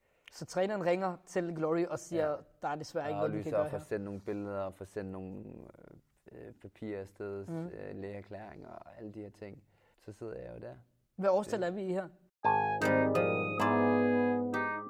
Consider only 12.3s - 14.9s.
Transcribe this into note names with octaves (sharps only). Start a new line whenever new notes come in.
G#1 G#5 A5
G#2 D#3 G3 C4 D#4
B2 F3 G3 A#4 D#6
G#2 B3 E4 G#4 D5
D#4 G4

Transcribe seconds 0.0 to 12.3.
så træneren ringer til Glory og siger, ja. der er desværre ikke noget, vi kan gøre her. Og sendt nogle billeder og sendt nogle øh, papirer afsted, mm. øh, lægeerklæringer og alle de her ting. Så sidder jeg jo der. Hvad årstal er vi i her?